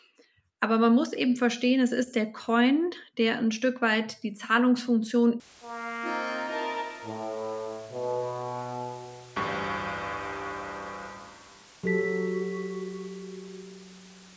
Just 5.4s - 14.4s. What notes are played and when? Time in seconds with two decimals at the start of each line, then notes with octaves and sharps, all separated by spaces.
5.63 A#3
6.04 C4 D#4 F4
6.48 E4 A#4 D#5 A5
7.05 A2
7.91 B2
9.36 A1 D2 G2 C#6
11.84 F#3 F#4 G4 A4 B6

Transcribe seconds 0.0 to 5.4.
Aber man muss eben verstehen, es ist der Coin, der ein Stück weit die Zahlungsfunktion